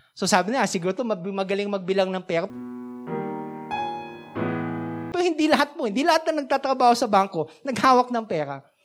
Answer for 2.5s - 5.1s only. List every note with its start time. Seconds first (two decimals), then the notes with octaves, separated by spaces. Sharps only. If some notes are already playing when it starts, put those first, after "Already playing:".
Already playing: B2 B3
3.07 D#3 G3 A#3
3.71 G#5
4.35 A2 E3 G#3 B3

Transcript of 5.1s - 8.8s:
Pero hindi lahat mo, hindi lahat na nagtatrabaho sa bangko, naghawak ng pera.